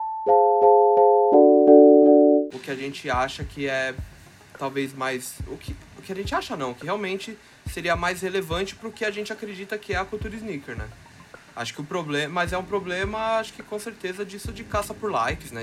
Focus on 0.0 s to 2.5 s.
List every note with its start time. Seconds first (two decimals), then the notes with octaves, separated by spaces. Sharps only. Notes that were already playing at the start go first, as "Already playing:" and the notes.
Already playing: A5
0.26 G#4 C5 F5 A5
0.62 G#4 C5 F5 A5
0.97 G#4 C5 F5 A5
1.32 D4 F#4 A4 D5 F#5
1.67 D4 F#4 A4 D5 F#5
2.03 D4 F#4 A4 D5 F#5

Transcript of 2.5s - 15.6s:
O que a gente acha que é talvez mais. O que, o que a gente acha não, que realmente seria mais relevante pro que a gente acredita que é a cultura sneaker, né? Acho que o problema. Mas é um problema, acho que com certeza, disso de caça por likes, né?